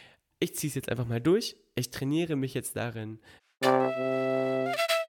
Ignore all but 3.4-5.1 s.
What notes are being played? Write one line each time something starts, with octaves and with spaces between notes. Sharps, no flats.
C3 D5
E5
C3
F5
D5
E5
E5